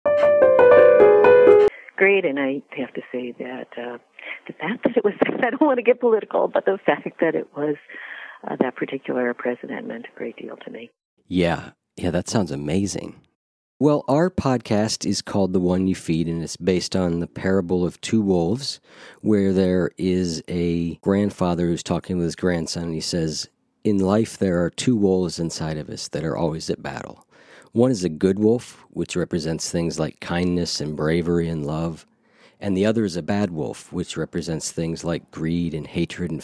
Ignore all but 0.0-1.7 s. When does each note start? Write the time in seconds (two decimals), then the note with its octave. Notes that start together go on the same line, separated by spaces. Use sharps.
0.06 D5
0.23 D5
0.42 C5
0.59 B4
0.71 D5
0.77 C5
1.00 G#4
1.24 B4
1.47 G#4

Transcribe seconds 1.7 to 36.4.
great, and I have to say that uh, the fact that it was I don't want to get political, but the fact that it was uh, that particular president meant a great deal to me. Yeah, yeah, that sounds amazing. Well, our podcast is called The One You Feed, and it's based on the parable of two wolves, where there is a grandfather who's talking with his grandson, and he says, In life, there are two wolves inside of us that are always at battle. One is a good wolf, which represents things like kindness and bravery and love, and the other is a bad wolf, which represents things like greed and hatred and